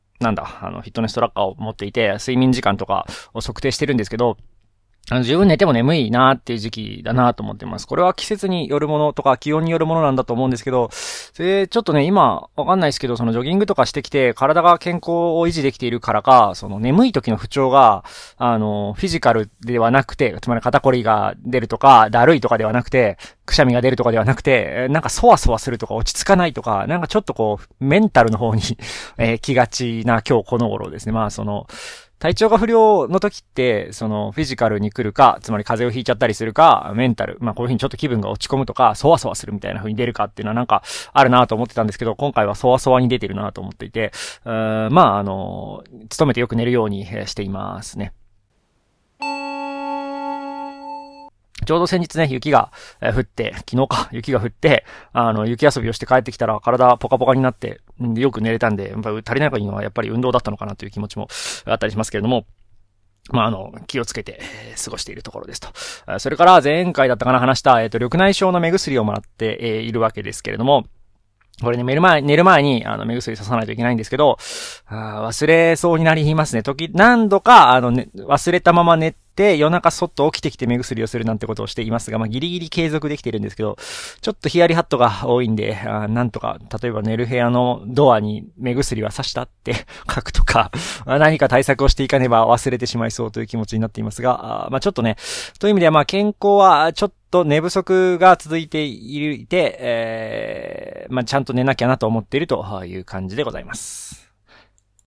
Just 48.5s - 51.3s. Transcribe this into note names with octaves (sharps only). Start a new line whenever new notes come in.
C#4 A5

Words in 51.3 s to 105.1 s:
ちょうど先日ね、雪が降って、昨日か、 雪が降って、あの、雪遊びをして帰ってきたら体ポカポカになって、よく寝れたんで、やっぱ足りないのはやっぱり運動だったのかなという気持ちもあったりしますけれども、まあ、あの、気をつけて、え過ごしているところですと。それから前回だったかな話した、えっ、と、緑内障の目薬をもらって、えいるわけですけれども、これね、寝る前、寝る前に、あの、目薬ささないといけないんですけど、あ忘れそうになりますね。時、何度か、あの、ね、忘れたまま寝、夜中そっと起きてきて目薬をするなんてことをしていますが、まあ、ギリギリ継続できてるんですけど、ちょっとヒヤリハットが多いんで、あなんとか、例えば寝る部屋のドアに目薬は刺したって書くとか、何か対策をしていかねば忘れてしまいそうという気持ちになっていますが、あまあ、ちょっとね、という意味ではまあ、健康はちょっとと寝不足が続いていて、えー、まあ、ちゃんと寝なきゃなと思っているという感じでございます。